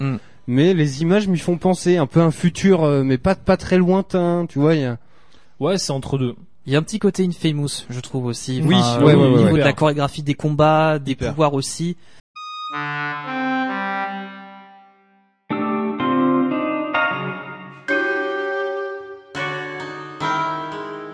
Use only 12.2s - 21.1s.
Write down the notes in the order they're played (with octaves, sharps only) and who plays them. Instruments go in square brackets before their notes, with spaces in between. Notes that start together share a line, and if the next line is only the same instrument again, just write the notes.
[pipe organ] D#6
D3
C4
G3
[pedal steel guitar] A3 D4 G4 E6
D3 C4 F4 C5 C6
D4 D#4
C#5 D#5 F5 A#5
C#3 F#3
[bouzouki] F#3 [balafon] D4 E4 F#4 [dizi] G4 [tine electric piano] G6
[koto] D3 F#4 C#5 D5
D#4
D#3 E4 A#4 G5
G#3